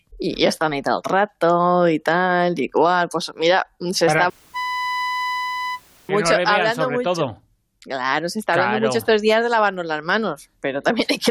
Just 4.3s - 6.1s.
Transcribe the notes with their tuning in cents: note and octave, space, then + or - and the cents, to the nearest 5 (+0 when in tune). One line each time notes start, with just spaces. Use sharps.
B5 +20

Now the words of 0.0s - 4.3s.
y ya están ahí todo el rato y tal, y igual, pues mira, se está